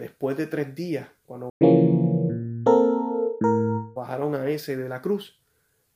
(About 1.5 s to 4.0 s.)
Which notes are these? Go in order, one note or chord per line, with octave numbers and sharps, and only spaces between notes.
C#3 E3 F3 A#3 C#4
A#2
A#3 C4 A4 A#4
A2 A#4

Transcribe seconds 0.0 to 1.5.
después de tres días, cuando